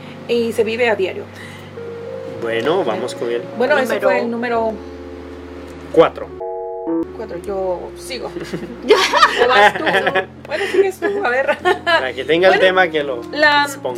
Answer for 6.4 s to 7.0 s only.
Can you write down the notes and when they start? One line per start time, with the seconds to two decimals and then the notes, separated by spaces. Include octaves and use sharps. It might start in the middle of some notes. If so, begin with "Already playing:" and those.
Already playing: F#4 A#4 E5 G#5
6.87 E4 B4